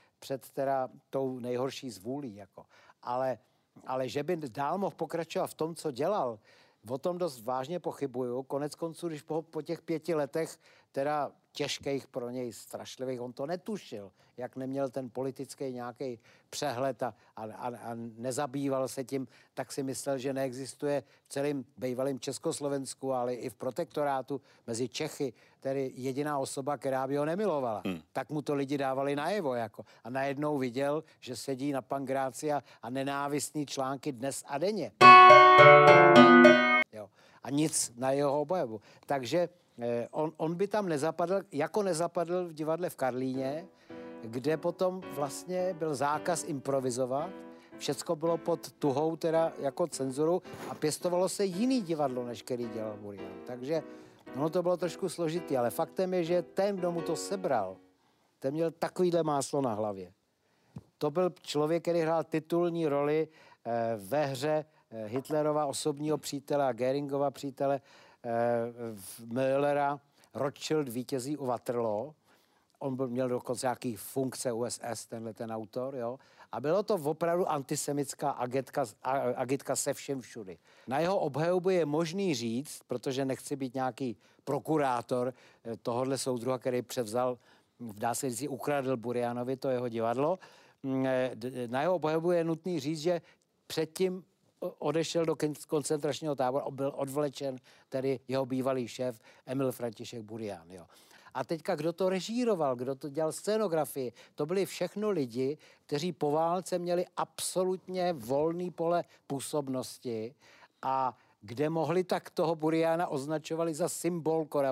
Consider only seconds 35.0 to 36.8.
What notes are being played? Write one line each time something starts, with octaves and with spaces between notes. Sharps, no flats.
B3 F#4
D#4
D3
F3
B3
D#4